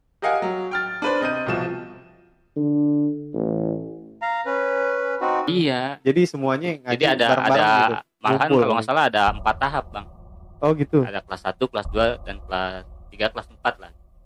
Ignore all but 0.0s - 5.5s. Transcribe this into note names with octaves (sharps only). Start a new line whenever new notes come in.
G4 A#4 D#5 F5 F#5 G#5
F#3
G5 F6 A6
D4 B4 C5
C3 D#5 G6 D#7
C2 B2 F3 E7
D3
A1
F5 A#5
C#4 B4
C4 D#4 F#4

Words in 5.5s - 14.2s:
iya. Jadi semuanya ngaji jadi ada bareng-bareng ada gitu. malahan kalau nggak salah ada empat tahap bang. Oh, gitu. ada kelas 1, kelas 2 dan kelas 3, kelas 4 lah.